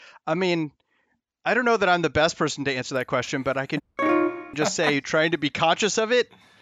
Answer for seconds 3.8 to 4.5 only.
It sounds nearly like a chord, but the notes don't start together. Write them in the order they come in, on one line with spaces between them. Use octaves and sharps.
C#5 D#4 G4 F4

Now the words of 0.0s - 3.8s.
I mean, I don't know that I'm the best person to answer that question, but I can